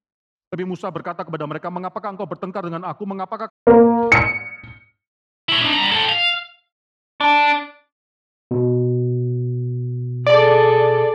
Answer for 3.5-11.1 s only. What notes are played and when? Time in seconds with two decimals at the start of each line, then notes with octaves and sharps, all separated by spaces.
3.67 A#3
4.12 C#7
5.49 E4 C#5
5.61 D4 D#4
5.74 G3 A#5
5.92 A4 G5
6.09 F5
7.21 D4
8.51 B2
10.27 G#4 A4 D5